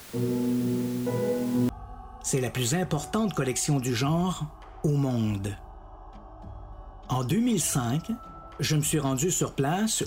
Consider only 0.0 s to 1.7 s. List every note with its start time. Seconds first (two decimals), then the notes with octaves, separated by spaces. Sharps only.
0.13 B2 F#3 A#4
0.60 B2 F#3
1.06 B2 G#3 B4
1.54 B2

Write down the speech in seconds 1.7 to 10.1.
C'est la plus importante collection du genre au monde. En 2005, je me suis rendu sur place